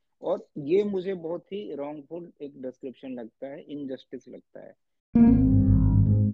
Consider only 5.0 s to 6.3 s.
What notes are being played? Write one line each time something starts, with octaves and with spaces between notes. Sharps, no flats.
A#3
G#1 C4
G2
G#1
G2
G#2